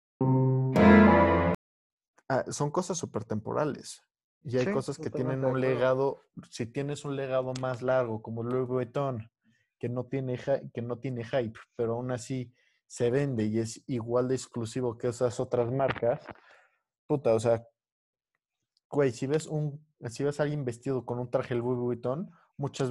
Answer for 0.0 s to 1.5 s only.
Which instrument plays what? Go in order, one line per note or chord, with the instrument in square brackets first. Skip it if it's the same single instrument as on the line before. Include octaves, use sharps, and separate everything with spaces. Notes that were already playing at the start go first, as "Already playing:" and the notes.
[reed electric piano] C3
[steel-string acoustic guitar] F2 [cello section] G#3 E4 F4 [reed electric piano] A#3
[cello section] E3 F3 [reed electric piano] D5 G#5 B5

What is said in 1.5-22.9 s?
ah, son cosas súper temporales. Y hay Sí, cosas que tienen un legado, si tienes un legado más largo, como Louis Vuitton, que no tiene, que no tiene hype, pero aún así se vende y es igual de exclusivo que esas otras marcas, puta, o sea, güey, si ves un, si ves a alguien vestido con un traje Louis Vuitton, muchas